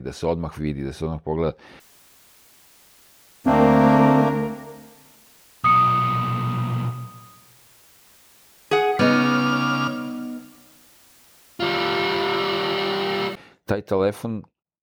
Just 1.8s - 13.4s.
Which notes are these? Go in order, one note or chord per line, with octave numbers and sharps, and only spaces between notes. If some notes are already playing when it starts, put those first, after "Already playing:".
D2 A3 A#3 C4 D4 A#4
B1 A#2 D#6 C#7
G#4 F#5
C#3 G3 B3 D#4 D6 F6
G3 F4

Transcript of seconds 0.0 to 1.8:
da se odmah vidi, da se odmah pogleda.